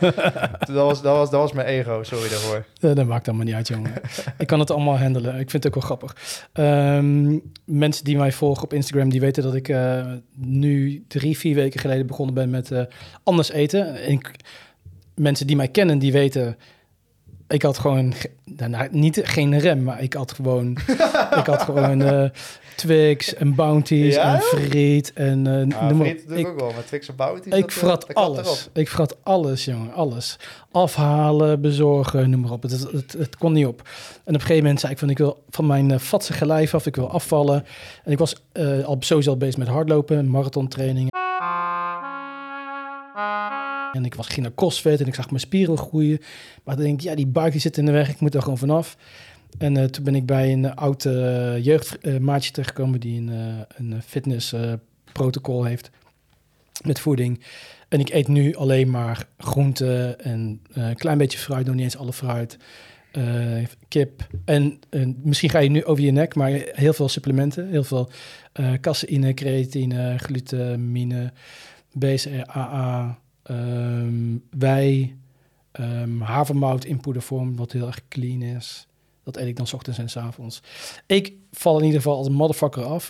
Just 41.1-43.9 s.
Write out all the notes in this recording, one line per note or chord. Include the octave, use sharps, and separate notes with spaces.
F#4
F3
C#4
G#3
C#4